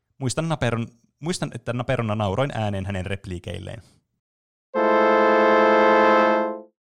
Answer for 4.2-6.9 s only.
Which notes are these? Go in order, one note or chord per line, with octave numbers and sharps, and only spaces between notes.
G#3 A3 E4 F4 A4 C5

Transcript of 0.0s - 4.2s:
Muistan, naperon, muistan, että naperona nauroin ääneen hänen repliikeilleen.